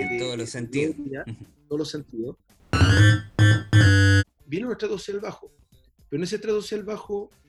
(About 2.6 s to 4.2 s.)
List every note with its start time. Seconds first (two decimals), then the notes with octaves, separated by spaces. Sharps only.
2.73 F2
2.81 F#2
2.89 G2
2.97 G#2
3.39 G#2
3.73 G#2
3.81 G2